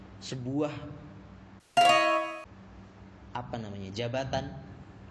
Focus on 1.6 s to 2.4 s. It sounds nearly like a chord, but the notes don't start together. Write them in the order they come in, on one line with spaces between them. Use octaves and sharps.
F5 E4 C#5 D#5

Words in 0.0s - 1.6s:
sebuah